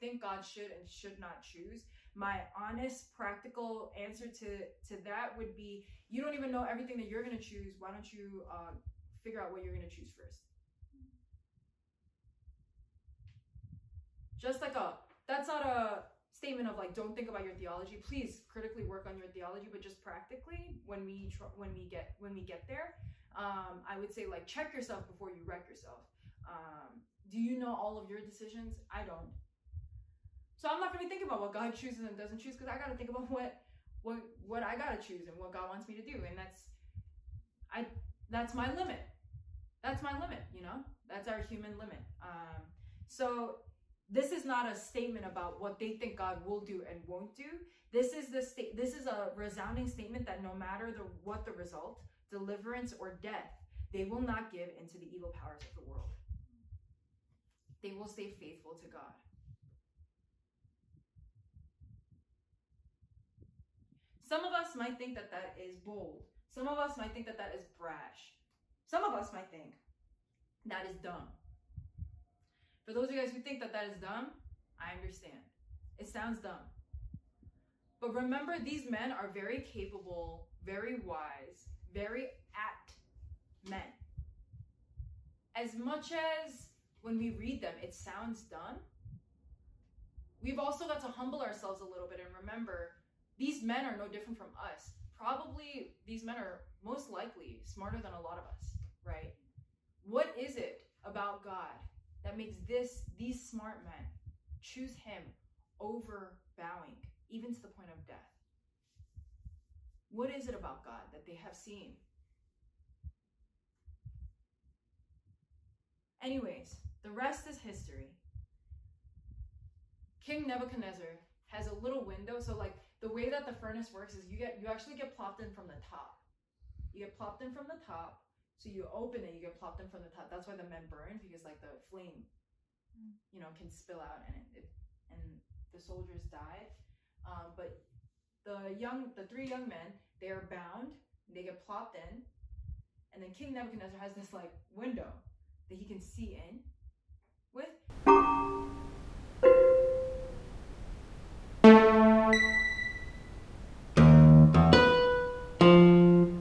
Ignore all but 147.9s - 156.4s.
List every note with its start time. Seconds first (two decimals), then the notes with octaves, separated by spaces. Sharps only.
148.07 C#4 G4 A4 A#5 D6
149.43 F#4 B4 C5
151.64 A3
152.33 B6
153.97 D#2
154.54 E2
154.73 B4
155.61 F3